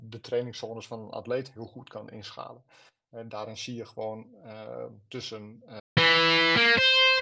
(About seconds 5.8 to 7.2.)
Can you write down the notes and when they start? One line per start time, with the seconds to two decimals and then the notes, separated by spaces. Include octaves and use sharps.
5.98 E3
6.56 A#3
6.77 C5